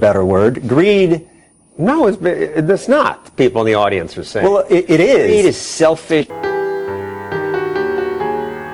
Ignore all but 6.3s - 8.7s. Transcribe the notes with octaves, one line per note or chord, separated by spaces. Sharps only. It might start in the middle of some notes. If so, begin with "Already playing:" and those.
Already playing: G2 E3 G#4
E3 G4
G2
D#3 G4
F#4
D#2 G4
F#4
D#2 G#4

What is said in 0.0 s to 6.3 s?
better word. Greed. No, it's, it's not. People in the audience are saying. Well, it, it is. Greed is selfish.